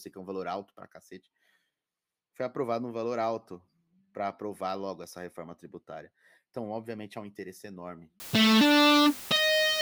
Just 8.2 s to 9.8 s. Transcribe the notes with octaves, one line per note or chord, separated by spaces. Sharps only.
A3
D4
D#5